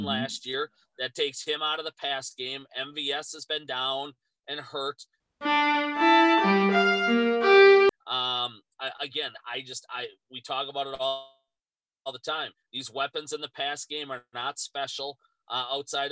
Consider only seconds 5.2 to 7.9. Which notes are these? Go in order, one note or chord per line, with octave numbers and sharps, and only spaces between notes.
D4
E4 A5
G3 G4
F5
A#3
G4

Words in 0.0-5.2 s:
mm-hmm. last year. That takes him out of the pass game. MVS has been down and hurt.